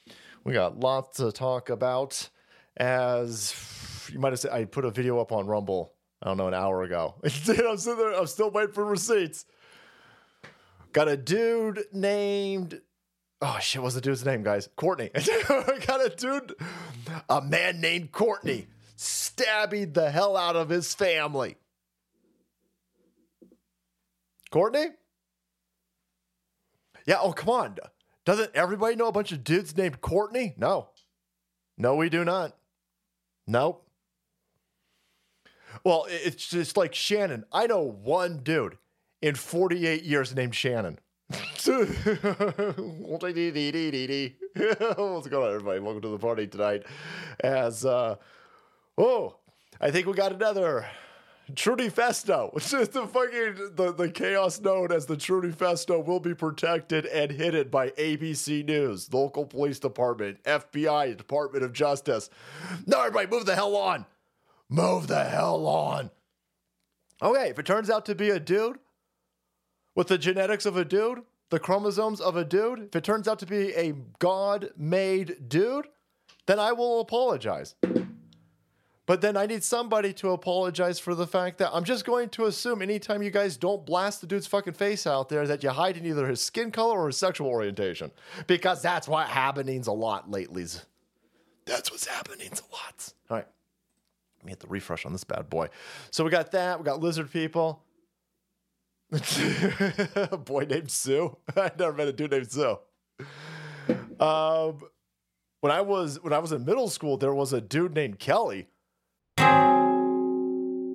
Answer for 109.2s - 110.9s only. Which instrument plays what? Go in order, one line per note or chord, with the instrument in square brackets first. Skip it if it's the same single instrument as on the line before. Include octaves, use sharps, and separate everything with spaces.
[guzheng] F#3 C4 G#4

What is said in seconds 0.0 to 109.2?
We got lots to talk about. As you might have said, I put a video up on Rumble. I don't know an hour ago. I'm sitting there. I'm still waiting for receipts. Got a dude named. Oh shit! What's the dude's name, guys? Courtney. got a dude, a man named Courtney, stabbing the hell out of his family. Courtney? Yeah, oh, come on. Doesn't everybody know a bunch of dudes named Courtney? No. No, we do not. Nope. Well, it's just like Shannon. I know one dude in 48 years named Shannon. What's going on, everybody? Welcome to the party tonight. As, uh, oh, I think we got another Trudy Festo. It's just the fucking the, the chaos known as the Trudy Festo will be protected and hidden by ABC News, local police department, FBI, Department of Justice. No, everybody, move the hell on. Move the hell on. Okay, if it turns out to be a dude with the genetics of a dude, the chromosomes of a dude, if it turns out to be a God made dude, then I will apologize. But then I need somebody to apologize for the fact that I'm just going to assume anytime you guys don't blast the dude's fucking face out there that you hide in either his skin color or his sexual orientation. Because that's what happenings a lot lately. That's what's happenings a lot. All right. Let me hit the refresh on this bad boy. So we got that. We got lizard people. a boy named Sue. I never met a dude named Sue. Um, when I was when I was in middle school, there was a dude named Kelly